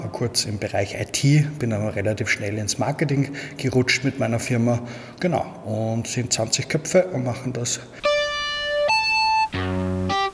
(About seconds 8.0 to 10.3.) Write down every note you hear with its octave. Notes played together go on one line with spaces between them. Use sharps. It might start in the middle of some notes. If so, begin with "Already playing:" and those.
D5
A5
F#2
G4